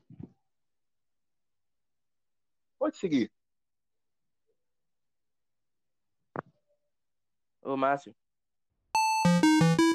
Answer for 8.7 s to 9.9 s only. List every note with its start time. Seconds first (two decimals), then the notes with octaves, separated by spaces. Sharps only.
8.95 A5
9.25 F3
9.43 D#4
9.61 E3
9.79 E4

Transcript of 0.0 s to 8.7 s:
Pode seguir. Ô, Márcio,